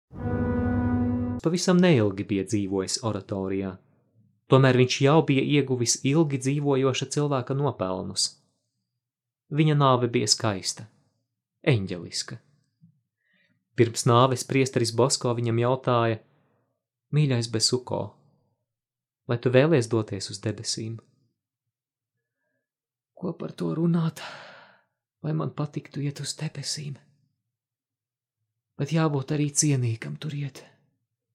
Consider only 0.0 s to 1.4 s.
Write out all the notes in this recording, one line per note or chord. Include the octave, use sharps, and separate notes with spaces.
F#1 D#2 G#2 B3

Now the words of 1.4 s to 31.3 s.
pavisam neilgi bija dzīvojis oratorijā. Tomēr viņš jau bija ieguvis ilgi dzīvojoša cilvēka nopelnus. Viņa nāve bija skaista, eņģeliska. Pirms nāves priesteris Bosko viņam jautāja: Mīļais Besuko, vai tu vēlies doties uz debesīm? Ko par to runāt? Vai man patiktu iet uz debesīm? Bet jābūt arī cienīgam tur iet.